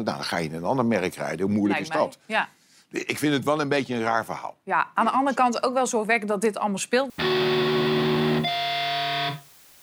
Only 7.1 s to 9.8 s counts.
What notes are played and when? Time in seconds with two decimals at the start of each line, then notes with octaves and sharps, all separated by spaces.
7.19 D#2 F#4
8.44 D3 F5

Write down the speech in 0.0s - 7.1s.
Nou, dan ga je in een ander merk rijden. Hoe moeilijk Lijkt is mij. dat? Ja. Ik vind het wel een beetje een raar verhaal. Ja, aan de andere kant ook wel zorgwekkend dat dit allemaal speelt.